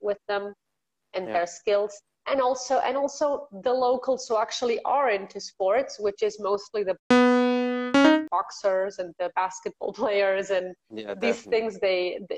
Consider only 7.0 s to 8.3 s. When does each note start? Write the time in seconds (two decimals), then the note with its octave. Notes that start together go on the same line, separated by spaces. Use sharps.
7.10 B3
7.94 C#4
8.04 D#4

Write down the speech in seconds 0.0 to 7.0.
with them and yeah. their skills, and also and also the locals who actually are into sports, which is mostly the